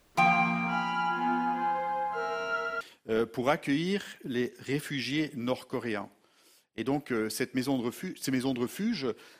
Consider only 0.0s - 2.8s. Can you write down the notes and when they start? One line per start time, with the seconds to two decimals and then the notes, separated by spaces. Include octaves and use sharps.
0.17 F3 A#3 G5
0.69 G#5 B5 F6
1.10 B3 F4
1.55 C5
2.14 A#4 E5 F6